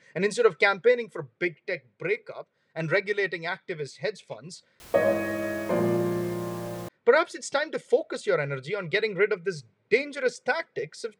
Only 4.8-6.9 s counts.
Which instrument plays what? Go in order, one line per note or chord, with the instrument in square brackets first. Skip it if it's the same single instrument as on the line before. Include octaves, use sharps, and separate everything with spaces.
[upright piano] G#2 E3 G#3 C#5 D#5
A#2 F3 G#3 C5 D5